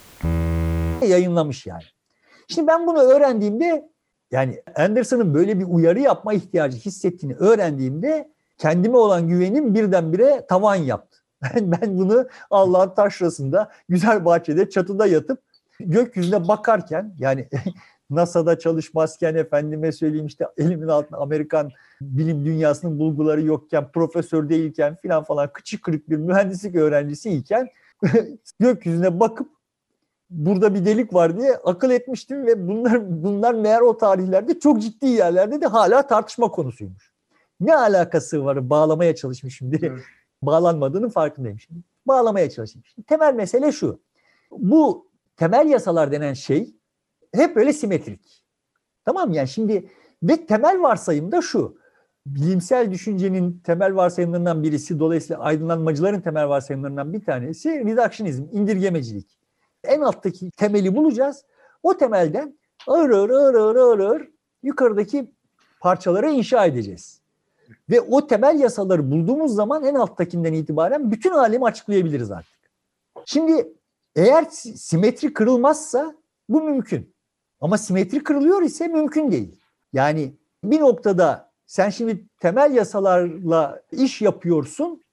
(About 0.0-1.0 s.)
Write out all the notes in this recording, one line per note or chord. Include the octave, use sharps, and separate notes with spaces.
E2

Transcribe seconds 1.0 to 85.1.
yayınlamış yani. Şimdi ben bunu öğrendiğimde yani Anderson'ın böyle bir uyarı yapma ihtiyacı hissettiğini öğrendiğimde kendime olan güvenim birdenbire tavan yaptı. Ben, bunu Allah'ın taşrasında güzel bahçede çatıda yatıp gökyüzüne bakarken yani NASA'da çalışmazken efendime söyleyeyim işte elimin altında Amerikan bilim dünyasının bulguları yokken, profesör değilken filan falan kıçı kırık bir mühendislik öğrencisiyken gökyüzüne bakıp burada bir delik var diye akıl etmiştim ve bunlar bunlar meğer o tarihlerde çok ciddi yerlerde de hala tartışma konusuymuş. Ne alakası var bağlamaya çalışmışım diye. Evet. Bağlanmadığının farkındayım şimdi. Bağlamaya çalışayım. Şimdi temel mesele şu. Bu temel yasalar denen şey hep böyle simetrik. Tamam yani şimdi ve temel varsayım da şu. Bilimsel düşüncenin temel varsayımlarından birisi dolayısıyla aydınlanmacıların temel varsayımlarından bir tanesi reductionizm, indirgemecilik en alttaki temeli bulacağız. O temelden ağır ağır ağır ağır ağır, ağır yukarıdaki parçaları inşa edeceğiz. Ve o temel yasaları bulduğumuz zaman en alttakinden itibaren bütün alemi açıklayabiliriz artık. Şimdi eğer simetri kırılmazsa bu mümkün. Ama simetri kırılıyor ise mümkün değil. Yani bir noktada sen şimdi temel yasalarla iş yapıyorsun.